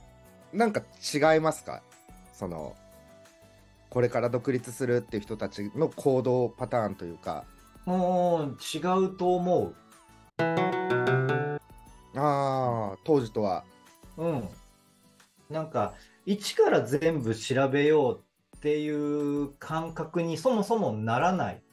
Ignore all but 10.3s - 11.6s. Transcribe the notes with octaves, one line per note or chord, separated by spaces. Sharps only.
E3
F#3
F#3
B2
C3
D3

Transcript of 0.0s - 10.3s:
なんか違いますか？そのこれから独立するっていう人たちの行動パターンというか、もう違うと思